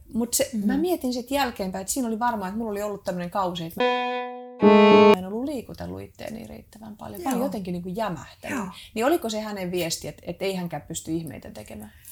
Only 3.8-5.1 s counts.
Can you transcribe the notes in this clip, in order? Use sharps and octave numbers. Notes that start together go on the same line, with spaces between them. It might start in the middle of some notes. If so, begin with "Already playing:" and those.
Already playing: B3
G#3 A3
G#3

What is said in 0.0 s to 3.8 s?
mutta mm-hmm. mä mietin sitten jälkeenpäin, että siinä oli varmaan, että mulla oli ollut tämmöinen kausi, että